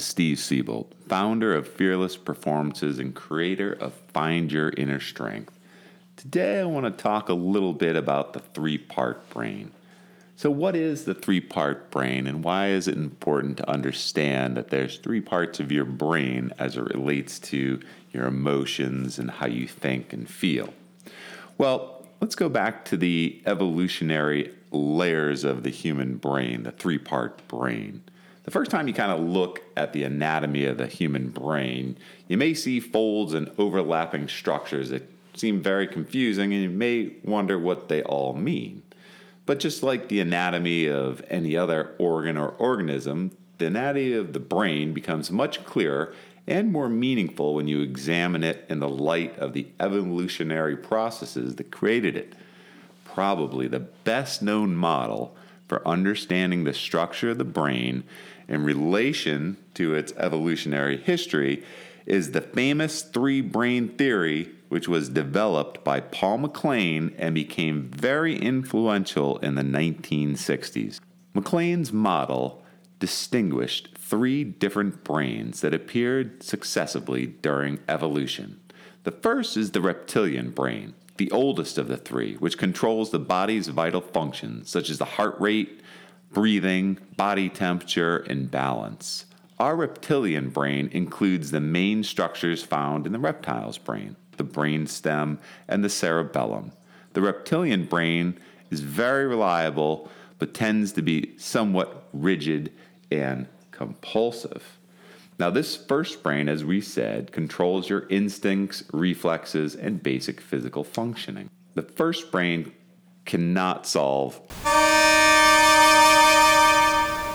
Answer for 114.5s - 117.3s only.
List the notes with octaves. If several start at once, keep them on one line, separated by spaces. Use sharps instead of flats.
D#4 D5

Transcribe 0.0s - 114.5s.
Steve Siebold, founder of Fearless Performances and creator of Find Your Inner Strength. Today, I want to talk a little bit about the three part brain. So, what is the three part brain, and why is it important to understand that there's three parts of your brain as it relates to your emotions and how you think and feel? Well, let's go back to the evolutionary layers of the human brain, the three part brain. The first time you kind of look at the anatomy of the human brain, you may see folds and overlapping structures that seem very confusing, and you may wonder what they all mean. But just like the anatomy of any other organ or organism, the anatomy of the brain becomes much clearer and more meaningful when you examine it in the light of the evolutionary processes that created it. Probably the best known model for understanding the structure of the brain in relation to its evolutionary history is the famous three brain theory which was developed by Paul MacLean and became very influential in the 1960s. MacLean's model distinguished three different brains that appeared successively during evolution. The first is the reptilian brain, the oldest of the three, which controls the body's vital functions, such as the heart rate, breathing, body temperature, and balance. Our reptilian brain includes the main structures found in the reptile's brain the brainstem, and the cerebellum. The reptilian brain is very reliable but tends to be somewhat rigid and compulsive. Now, this first brain, as we said, controls your instincts, reflexes, and basic physical functioning. The first brain cannot solve